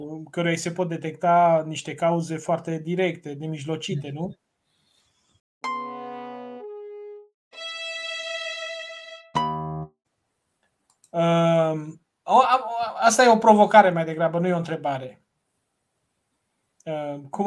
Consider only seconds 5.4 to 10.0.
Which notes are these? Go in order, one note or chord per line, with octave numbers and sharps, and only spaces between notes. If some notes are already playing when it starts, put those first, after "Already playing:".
C#3 B3 C6
G#4
E5
D#2 B5